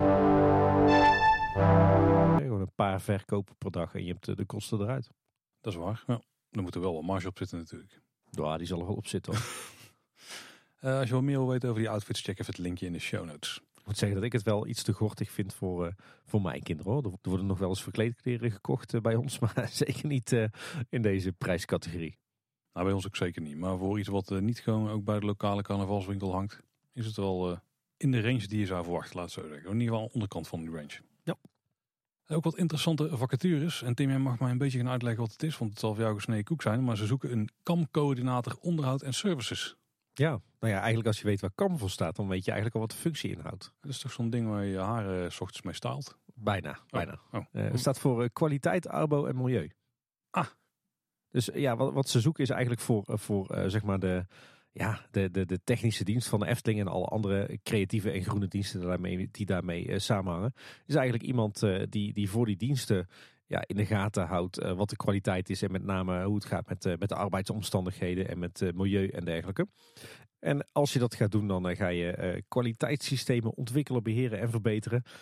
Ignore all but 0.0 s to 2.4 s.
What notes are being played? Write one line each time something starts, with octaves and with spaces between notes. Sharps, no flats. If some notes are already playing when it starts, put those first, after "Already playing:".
Already playing: G2 D3
A5
G2 E3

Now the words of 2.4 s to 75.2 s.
Hè? Gewoon een paar verkopen per dag en je hebt de kosten eruit. Dat is waar. Ja. Dan moet er wel wat marge op zitten natuurlijk. Ja, die zal er wel op zitten hoor. uh, als je wat meer wil weten over die outfits, check even het linkje in de show notes. Ik moet zeggen dat ik het wel iets te gortig vind voor, uh, voor mijn kinderen. Hoor. Er worden nog wel eens verkleedkleren gekocht bij ons, maar zeker niet in deze prijscategorie. Nou, bij ons ook zeker niet. Maar voor iets wat niet gewoon ook bij de lokale carnavalswinkel hangt, is het wel in de range die je zou verwachten, laat zo zeggen. In ieder geval onderkant van de range. Ja. Ook wat interessante vacatures. En Tim, jij mag mij een beetje gaan uitleggen wat het is, want het zal voor jou gesneden koek zijn. Maar ze zoeken een CAM-coördinator onderhoud en services. Ja, nou ja, eigenlijk als je weet waar CAM voor staat, dan weet je eigenlijk al wat de functie inhoudt. Dat is toch zo'n ding waar je haren s ochtends mee staalt? Bijna, bijna. Oh. Uh, het staat voor uh, kwaliteit, arbo en milieu. Ah. Dus ja, wat, wat ze zoeken is eigenlijk voor, voor zeg maar de ja, de, de, de technische dienst van de Efteling en alle andere creatieve en groene diensten daarmee, die daarmee samenhangen. Is eigenlijk iemand die, die voor die diensten ja, in de gaten houdt uh, wat de kwaliteit is en met name hoe het gaat met, met de arbeidsomstandigheden en met milieu en dergelijke. En als je dat gaat doen, dan ga je kwaliteitssystemen ontwikkelen, beheren en verbeteren.